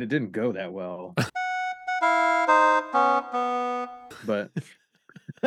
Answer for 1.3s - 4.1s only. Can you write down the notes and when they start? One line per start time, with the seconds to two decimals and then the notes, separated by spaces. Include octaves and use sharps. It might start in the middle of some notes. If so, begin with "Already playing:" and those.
1.36 F#5
1.88 F#5
2.02 E4 F5
2.48 D#4 C5
2.94 B3 C#4
3.33 B3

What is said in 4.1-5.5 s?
but.